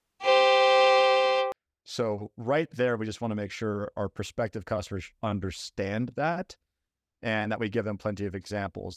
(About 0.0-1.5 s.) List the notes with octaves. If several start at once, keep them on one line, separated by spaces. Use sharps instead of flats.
G4 C5